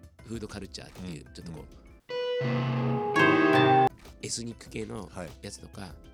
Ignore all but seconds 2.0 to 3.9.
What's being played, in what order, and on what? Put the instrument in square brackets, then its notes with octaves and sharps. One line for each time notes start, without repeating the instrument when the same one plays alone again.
[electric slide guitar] B4
C3 A#3
[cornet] G#4
[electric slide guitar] D#4 A#4 [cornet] E4 [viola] G4 [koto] C5 C#5
[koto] C3 A5 [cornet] G5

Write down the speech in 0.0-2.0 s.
フードカルチャーっていううん。ちょっとこう、